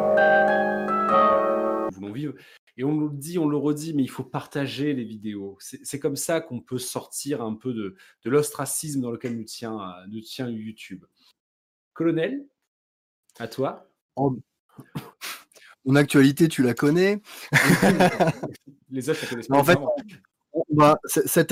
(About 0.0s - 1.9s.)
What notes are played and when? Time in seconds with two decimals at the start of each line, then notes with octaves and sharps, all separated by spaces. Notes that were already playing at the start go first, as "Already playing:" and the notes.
Already playing: G#2 D#3 F#3
0.17 G5
0.48 G#5
0.88 E5
1.08 A2 F#3 A3 D#5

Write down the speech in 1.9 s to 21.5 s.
voulons vivre. Et on le dit, on le redit, mais il faut partager les vidéos. C'est comme ça qu'on peut sortir un peu de, de l'ostracisme dans lequel nous tient, nous tient YouTube. Colonel, à toi. Mon actualité, tu la connais. les autres, la. En fait, cette